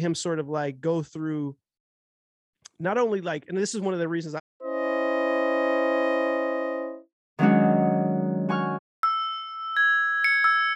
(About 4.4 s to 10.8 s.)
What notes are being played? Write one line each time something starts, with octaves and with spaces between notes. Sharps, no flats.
C#4 E4 C5 D#5
D#3 F#3 G#3 C#4 D4 F#4
F#4 G#5 C#6 F6
E6
G#6
C#7
E6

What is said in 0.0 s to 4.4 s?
him sort of like go through not only like, and this is one of the reasons I